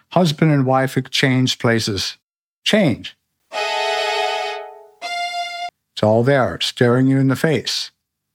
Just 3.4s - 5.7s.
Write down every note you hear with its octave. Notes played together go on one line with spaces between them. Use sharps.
G#4 A4 D#5 E5 F#5
F5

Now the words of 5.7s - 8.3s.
It's all there, staring you in the face.